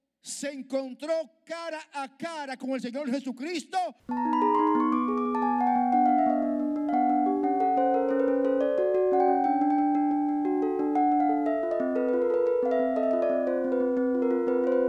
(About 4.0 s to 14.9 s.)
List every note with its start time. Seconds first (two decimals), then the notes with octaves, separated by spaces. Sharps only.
4.09 B3 A5
4.17 A#5
4.25 D#4
4.33 B5
4.42 G#4 A#5
4.55 C6
4.59 D#4
4.67 C6
4.75 B3
4.80 C#6
4.92 B3 D6
5.08 G#4
5.18 D6
5.25 B3
5.35 A5
5.42 B3 G#5
5.59 B3 F#5
5.67 G5
5.75 B3
5.92 D4 F#5
6.06 D4 F5
6.18 E5
6.26 B3 D#5
6.42 D4
6.60 D4
6.76 D4
6.89 F5
6.93 B3 F#5
7.10 D4
7.26 G4
7.43 C#4 F#5
7.60 A4 F#5
7.77 C#4 C5
7.94 A4 A#4
8.09 C#4 C5
8.20 B4
8.28 C#4
8.45 A4 C5
8.61 A4 D5
8.78 F#4 D5
8.94 F#4 D5
9.12 C#4 F#5
9.20 G5
9.28 C#4
9.44 D4 G5
9.61 D4
9.70 G5
9.78 D4
9.95 D4
10.11 D4
10.29 D4
10.45 F#4
10.62 A4
10.79 D4
10.95 D4 F#5
11.12 D4
11.20 F5
11.29 A4
11.46 A4 E5
11.63 F4
11.71 D#5
11.80 C4
11.95 A4 B4
12.09 F4 B4
12.22 A#4
12.30 A4 B4
12.46 A4 B4
12.63 C4 F5
12.71 E5
12.79 C4
12.96 A4 D#5
13.03 E5
13.11 F4 D#5
13.22 D5
13.30 C4
13.47 F4 C5
13.64 C4
13.72 B4
13.80 C4
13.97 C4 B4
14.15 F4
14.22 A#4
14.31 F4
14.47 C4 B4
14.64 F4 C5
14.72 B4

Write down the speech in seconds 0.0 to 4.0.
se encontró cara a cara con el Señor Jesucristo,